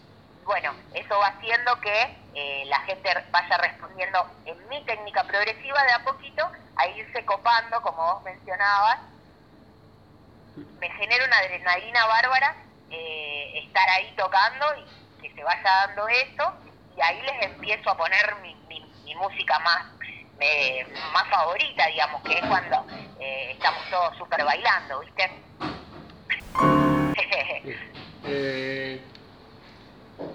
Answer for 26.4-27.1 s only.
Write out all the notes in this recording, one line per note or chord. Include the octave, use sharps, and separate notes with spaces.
C6
D#2 D3 F#3 A3 C4 C#6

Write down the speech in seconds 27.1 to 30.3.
eh,